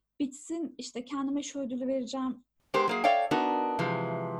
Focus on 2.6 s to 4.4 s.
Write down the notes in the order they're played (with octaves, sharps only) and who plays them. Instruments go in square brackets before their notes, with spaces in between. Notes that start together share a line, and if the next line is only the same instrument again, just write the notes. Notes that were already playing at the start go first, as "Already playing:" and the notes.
[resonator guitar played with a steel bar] G#3 B3 G4 A#4 C5
F#3 A#3 G#4
A4 C#5 D5 F5 G5
B3 D4 D#4 F#4 A#4
C3 E3 F3 G#3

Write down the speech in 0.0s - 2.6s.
bitsin işte kendime şu ödülü vereceğim